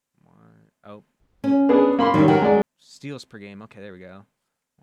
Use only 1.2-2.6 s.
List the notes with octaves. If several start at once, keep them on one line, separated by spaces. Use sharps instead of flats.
C#4
B3 D4 G#4
A#3 B5 C6
D#3 F#3 G3 G4
F#3 A#4 F#5 G5
G#3 D5